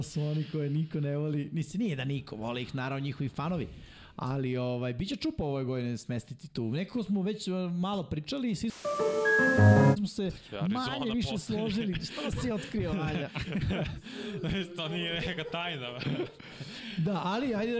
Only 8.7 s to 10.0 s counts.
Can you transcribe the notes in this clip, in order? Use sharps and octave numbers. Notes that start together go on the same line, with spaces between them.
D5
A4
G#6
C4
G#2
C#3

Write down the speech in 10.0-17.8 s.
smo se Arizona manje više složili. Što si otkrio, Valja? to nije neka tajna. da, ali ajde